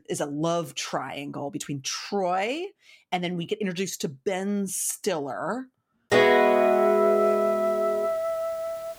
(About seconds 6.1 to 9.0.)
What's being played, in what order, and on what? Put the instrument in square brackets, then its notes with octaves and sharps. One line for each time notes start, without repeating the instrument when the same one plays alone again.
[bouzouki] G#3 B3 F#4 [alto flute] E5